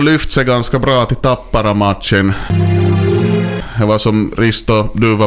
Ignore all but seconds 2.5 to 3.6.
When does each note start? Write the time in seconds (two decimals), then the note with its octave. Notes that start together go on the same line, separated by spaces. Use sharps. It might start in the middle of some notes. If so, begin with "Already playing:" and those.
Already playing: G2 E3 F4
2.68 G4
3.03 A2 F3 G#4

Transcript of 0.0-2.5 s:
lyft sig ganska bra till Tappara-matchen.